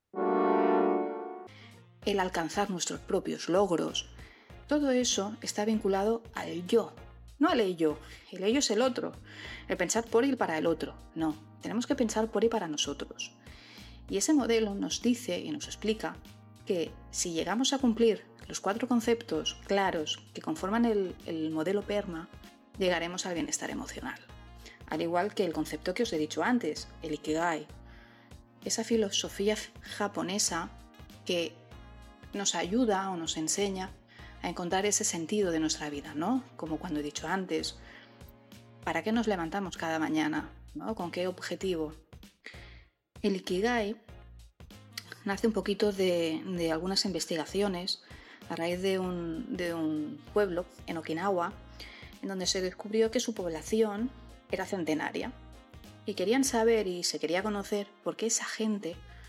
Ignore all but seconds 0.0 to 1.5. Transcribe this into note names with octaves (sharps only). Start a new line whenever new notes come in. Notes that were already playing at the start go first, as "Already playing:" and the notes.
G3 A3 A#3 D4 F4 F#4